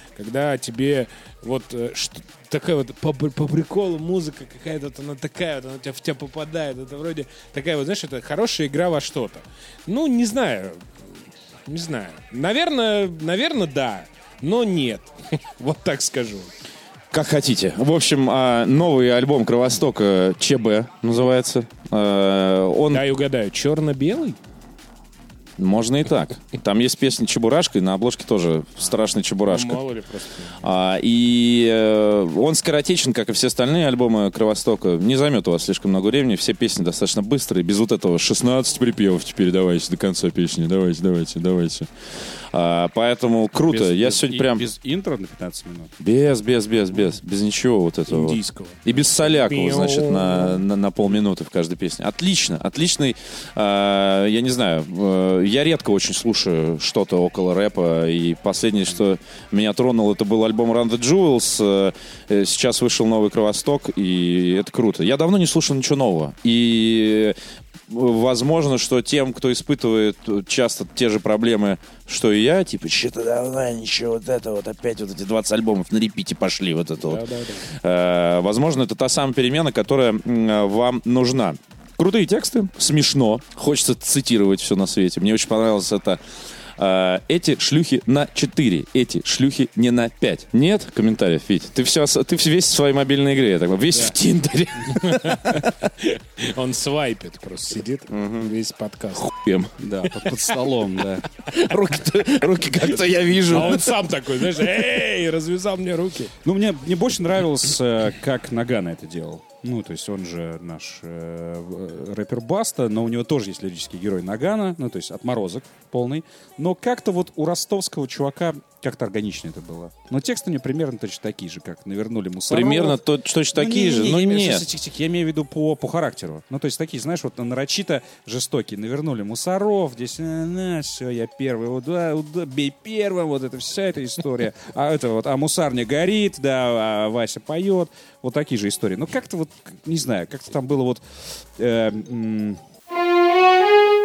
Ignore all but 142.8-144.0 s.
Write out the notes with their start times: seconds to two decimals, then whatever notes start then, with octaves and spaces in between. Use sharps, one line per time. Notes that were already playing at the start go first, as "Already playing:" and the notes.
142.92 F4
143.35 F#4
143.63 G#4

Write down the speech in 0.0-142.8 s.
когда тебе вот э, что- такая вот по, по приколу музыка какая-то, вот она такая, вот она в тебя попадает, это вроде такая вот, знаешь, это хорошая игра во что-то. Ну, не знаю, не знаю. Наверное, наверное, да, но нет. Вот так скажу. Как хотите. В общем, а, новый альбом Кровостока ЧБ называется. А, Он Дай угадаю, черно-белый? Можно и так. Там есть песня Чебурашка, и на обложке тоже страшный Чебурашка. Мало ли просто. А, и э, он скоротечен, как и все остальные альбомы Кровостока. Не займет у вас слишком много времени. Все песни достаточно быстрые, без вот этого 16 припевов теперь давайте до конца песни. Давайте, давайте, давайте. А, поэтому круто. Без- Я без сегодня и- прям... Без интро на 15 минут. Без, без, без, без. Без ничего вот этого. вот. Индийского. И без Солякова, значит, на, на, на полминуты в каждой песне. Отлично, отличный. э, я не знаю, э, я редко очень слушаю что-то около рэпа. И последнее, что меня тронуло, это был альбом Run the Jewels. Э, э, сейчас вышел новый Кровосток, и это круто. Я давно не слушал ничего нового. И возможно, что тем, кто испытывает часто те же проблемы, что и я, типа, что-то давно ничего, вот это вот опять вот эти 20 альбомов на репите пошли, вот это вот. Э, возможно, это та самая перемена, которая вам нужна. Крутые тексты, смешно, хочется цитировать все на свете. Мне очень понравилось это э, эти шлюхи на 4, эти шлюхи не на 5. Нет комментариев, Вить? Ты, все, ты весь в своей мобильной игре, я так понимаю, весь в Тиндере. Он свайпит просто, сидит весь подкаст. Хуем. Да, под, столом, да. Руки, руки как-то я вижу. А он сам такой, знаешь, эй, развязал мне руки. Ну, мне, мне больше нравилось, э, как Нагана это делал. Ну, то есть он же наш э, э, рэпер Баста, но у него тоже есть лирический герой Нагана, ну, то есть отморозок полный. Но как-то вот у ростовского чувака как-то органично это было. Но тексты мне примерно точно такие же, как навернули Мусорова. Примерно то- точно такие же, но я имею в виду, нет. тихо, Я имею в виду по, по характеру. Ну, то есть такие, знаешь, вот нарочито жестокие. Навернули мусоров, здесь, на, все, я первый, уда, уда, бей первым, вот это вся эта история. А это вот, а мусарня горит, да, а Вася поет. Вот такие же истории. Ну, как-то вот, не знаю, как-то там было вот... э, м,